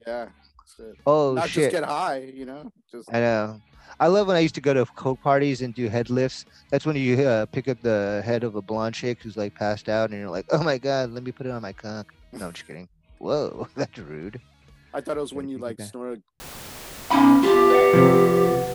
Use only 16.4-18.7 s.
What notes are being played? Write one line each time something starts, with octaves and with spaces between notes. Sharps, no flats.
B2 C#4 D#4 B5
E2 F4 G4
B4 D5 F#5
C3 F3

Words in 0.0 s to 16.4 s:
Yeah, shit. Oh not shit. just get high, you know. Just I know. I love when I used to go to coke parties and do head lifts. That's when you uh, pick up the head of a blonde chick who's like passed out, and you're like, "Oh my god, let me put it on my cock." No, I'm just kidding. Whoa, that's rude. I thought it was when you like snort a